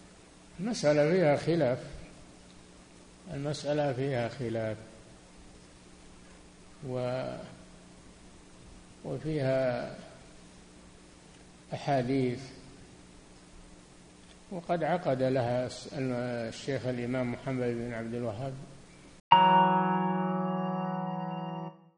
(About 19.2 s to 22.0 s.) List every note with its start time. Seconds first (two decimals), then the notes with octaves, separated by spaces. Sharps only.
19.32 E3 F#3 A#5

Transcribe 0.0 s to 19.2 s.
المسألة فيها خلاف. المسألة فيها خلاف. وفيها أحاديث. وقد عقد لها الشيخ الإمام محمد بن عبد الوهاب